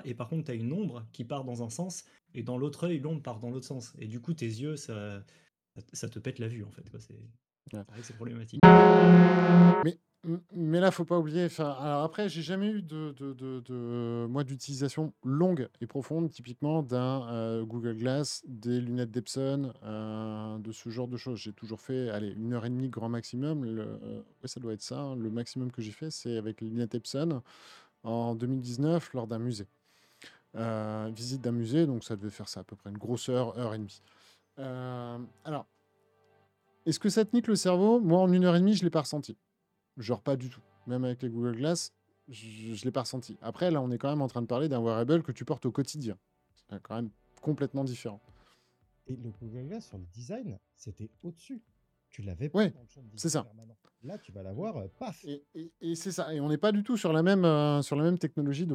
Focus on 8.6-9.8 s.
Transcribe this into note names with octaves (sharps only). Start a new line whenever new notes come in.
F3 F#3 G#3